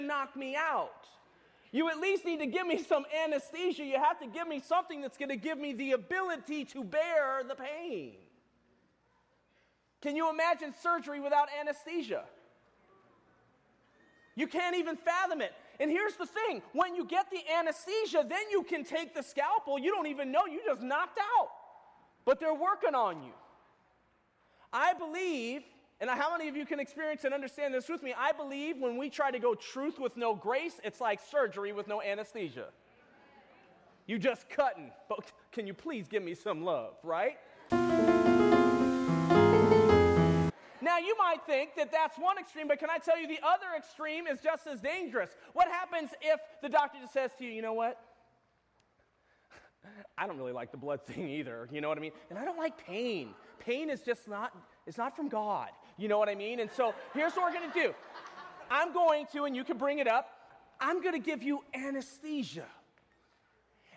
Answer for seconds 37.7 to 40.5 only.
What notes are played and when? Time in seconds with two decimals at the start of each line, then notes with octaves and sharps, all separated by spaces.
37.72 B2 F4
37.89 E4
37.99 A3
38.07 F4
38.26 B2 F4
38.39 G#4
38.52 C4 F4
38.80 C4
39.08 E3
39.30 F4
39.35 G#2 G#4
39.53 A4
39.62 A3
39.71 A4
39.89 F2 G#4
40.16 E3